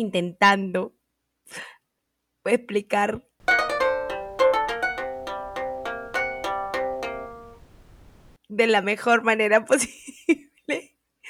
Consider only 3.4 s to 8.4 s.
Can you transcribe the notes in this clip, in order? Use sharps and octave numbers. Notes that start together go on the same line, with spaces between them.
A#3 F#5
D#5
D5
D3 C5
G3
D3 C5
A4
A#3 A#4
F#5
C3
G3
C3
A#3
C3 F#5
G3
C3
A#3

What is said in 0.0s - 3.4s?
intentando explicar